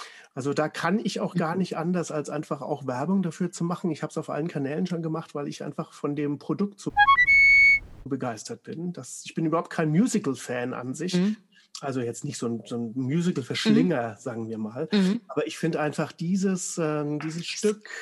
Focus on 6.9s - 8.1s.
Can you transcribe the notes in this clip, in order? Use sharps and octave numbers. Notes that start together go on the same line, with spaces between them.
G#5
C#6
B6
C#7